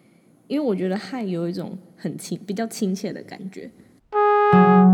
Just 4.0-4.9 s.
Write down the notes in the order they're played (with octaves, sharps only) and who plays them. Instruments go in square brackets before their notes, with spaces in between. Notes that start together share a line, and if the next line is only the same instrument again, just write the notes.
[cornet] G#4
[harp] F#3